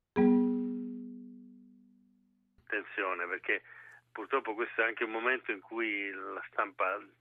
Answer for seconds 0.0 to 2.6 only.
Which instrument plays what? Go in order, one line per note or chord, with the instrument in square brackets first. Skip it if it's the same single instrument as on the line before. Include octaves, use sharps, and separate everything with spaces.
[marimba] G3 B3 G#4